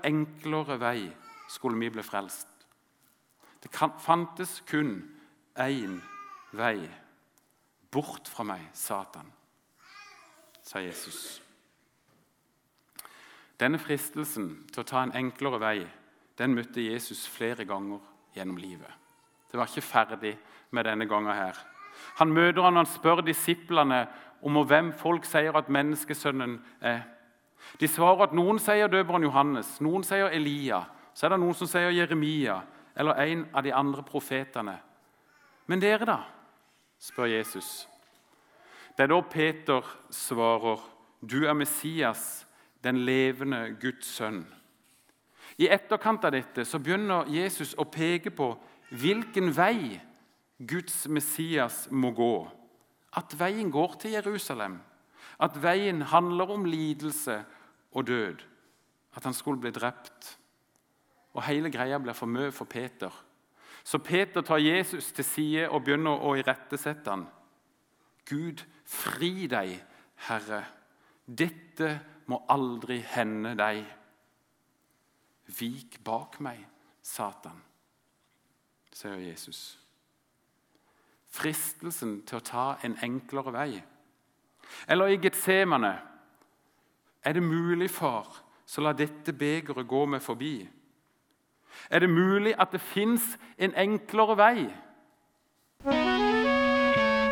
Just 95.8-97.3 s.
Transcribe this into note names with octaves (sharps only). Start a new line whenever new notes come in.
C#4
B3 D#4
F#4
G#4
A4
C#5
A3